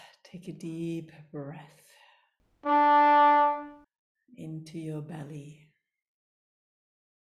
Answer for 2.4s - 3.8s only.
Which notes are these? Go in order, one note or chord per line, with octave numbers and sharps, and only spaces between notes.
D4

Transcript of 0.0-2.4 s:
take a deep breath